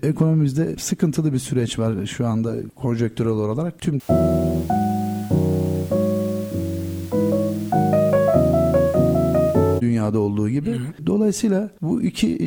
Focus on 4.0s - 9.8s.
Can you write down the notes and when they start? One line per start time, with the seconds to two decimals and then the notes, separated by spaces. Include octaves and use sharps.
4.09 E2 D#3 F#3 E5
4.70 G#2 F#3 F#5
5.30 F#2 D#3 F#3
5.90 G#2 F#3 C#5
6.51 F#2 E3
7.12 G#2 E3 B4
7.32 C#5
7.72 G#2 D#3 F#3 F#5
7.93 D#5
8.13 C#5
8.28 E5
8.34 E2 C#3 F#3 D#5
8.53 E5
8.74 C#5
8.94 E2 C#3 F#3 D#5
9.14 E5
9.35 D#5
9.54 F#2 D#3 F#3 A4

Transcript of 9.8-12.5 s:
dünyada olduğu gibi. Hı. Dolayısıyla bu iki